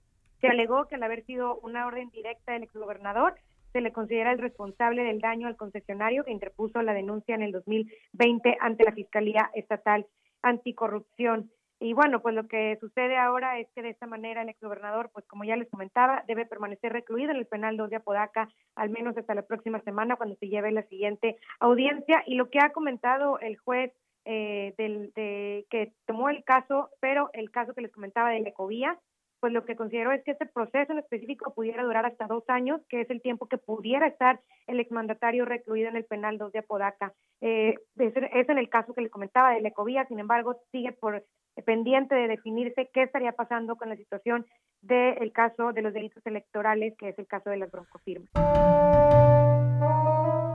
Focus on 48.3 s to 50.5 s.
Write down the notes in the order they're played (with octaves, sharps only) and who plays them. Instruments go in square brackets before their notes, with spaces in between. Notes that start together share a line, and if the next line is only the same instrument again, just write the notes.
[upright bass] E3 [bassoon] D4
[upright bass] F3
C3
B2
[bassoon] D4
D#4
D#4
E4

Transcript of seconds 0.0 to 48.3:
Se alegó que al haber sido una orden directa del exgobernador, se le considera el responsable del daño al concesionario que interpuso la denuncia en el 2020 ante la Fiscalía Estatal Anticorrupción. Y bueno, pues lo que sucede ahora es que de esta manera el exgobernador, pues como ya les comentaba, debe permanecer recluido en el penal 2 de Apodaca al menos hasta la próxima semana cuando se lleve la siguiente audiencia. Y lo que ha comentado el juez eh, del, de, que tomó el caso, pero el caso que les comentaba de la ecovía, pues lo que considero es que este proceso en específico pudiera durar hasta dos años, que es el tiempo que pudiera estar el exmandatario recluido en el penal 2 de Apodaca. Eh, es, es en el caso que les comentaba de la sin embargo, sigue por pendiente de definirse qué estaría pasando con la situación del caso de los delitos electorales, que es el caso de las broncofirmas.